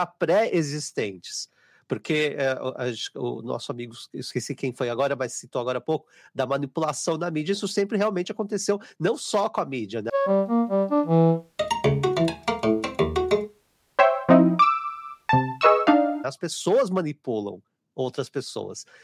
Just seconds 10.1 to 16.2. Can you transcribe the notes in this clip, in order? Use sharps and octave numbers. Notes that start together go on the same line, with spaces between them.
C#5
G3
A#3
G3
D4
E3
D#5
A#5
C#2
F#4
E3
G#5
A#3
A2
C4
D#2
F#4
G#3
C5 C#5 E5 G5
F3 C4 D#4 E4
D6 E6
C3 A5
G#4 B4 D#5 C#6 E6
D4 D#4 F5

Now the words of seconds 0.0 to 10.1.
pré-existentes? Porque é, o nosso amigo, esqueci quem foi agora, mas citou agora há pouco, da manipulação da mídia, isso sempre realmente aconteceu, não só com a mídia, né?